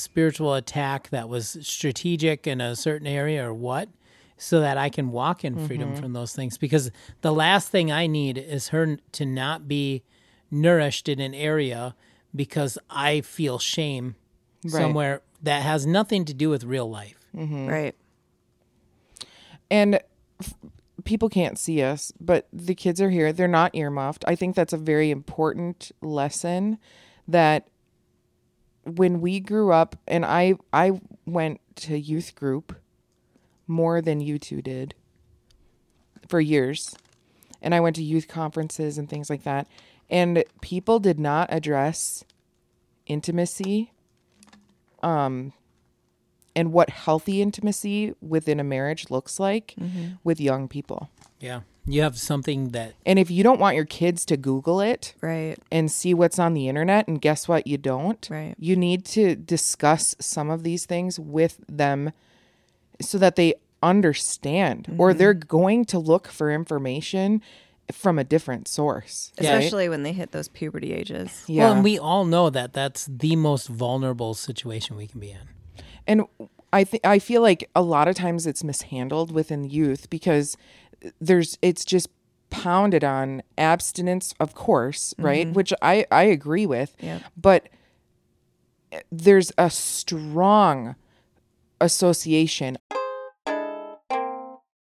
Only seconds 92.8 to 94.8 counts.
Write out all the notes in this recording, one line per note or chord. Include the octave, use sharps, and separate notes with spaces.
G#4 C5
G#3 D4 E4 A4
A#3 C4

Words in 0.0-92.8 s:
spiritual attack that was strategic in a certain area or what, so that I can walk in freedom Mm-hmm. from those things. Because the last thing I need is her to not be nourished in an area because I feel shame Right. somewhere that has nothing to do with real life. Right. and f- people can't see us, but the kids are here. They're not earmuffed. I think that's a very important lesson that when we grew up and I I went to youth group more than you two did for years. And I went to youth conferences and things like that. And people did not address intimacy um and what healthy intimacy within a marriage looks like with young people. Yeah. You have something that And if you don't want your kids to Google it Right. and see what's on the internet, and guess what? You don't. Right. You need to discuss some of these things with them so that they understand, or Mm-hmm. they're going to look for information from a different source. Yeah. right? Especially when they hit those puberty ages. Yeah. Well, and we all know that that's the most vulnerable situation we can be in. And I think I feel like a lot of times it's mishandled within youth because there's it's just pounded on abstinence, of course, right? Mm-hmm. Which I I agree with, Yep. but eh, there's a strong association